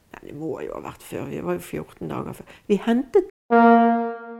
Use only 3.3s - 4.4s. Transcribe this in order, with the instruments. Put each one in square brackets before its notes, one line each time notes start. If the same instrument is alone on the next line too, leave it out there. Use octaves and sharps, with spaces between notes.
[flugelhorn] A#3